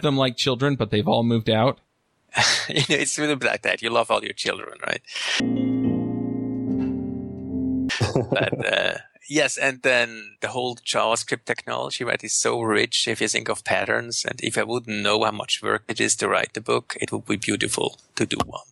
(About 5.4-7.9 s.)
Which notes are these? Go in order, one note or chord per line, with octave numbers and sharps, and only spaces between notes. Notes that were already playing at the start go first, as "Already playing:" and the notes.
Already playing: A#1 A#2 F3 G#3 A#3 C4
C4
A#1 A#2 F3 G#3 A#3
F2 C3 G3
F2 C3 G3